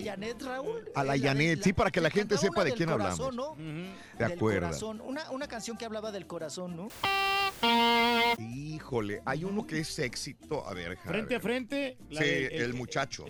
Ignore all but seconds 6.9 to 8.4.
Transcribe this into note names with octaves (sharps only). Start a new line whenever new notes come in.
G4
A#3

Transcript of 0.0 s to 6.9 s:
Janet, Raúl? A la Eh, Janet, sí, para que la gente sepa de quién corazón, hablamos. ¿no? ¿Te Del acuerdas? corazón. Una, una canción que hablaba del corazón, ¿no?